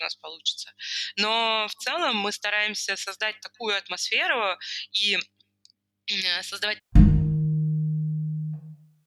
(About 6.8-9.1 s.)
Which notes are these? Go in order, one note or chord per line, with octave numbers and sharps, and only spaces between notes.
D#3 E4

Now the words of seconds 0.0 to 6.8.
у нас получится. Но в целом мы стараемся создать такую атмосферу и Э, создавать